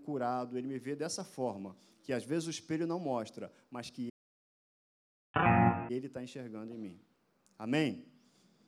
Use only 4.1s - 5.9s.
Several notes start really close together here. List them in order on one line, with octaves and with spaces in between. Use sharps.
D3 E3 F3 A#2 F#2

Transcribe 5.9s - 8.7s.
Ele está enxergando em mim. Amém?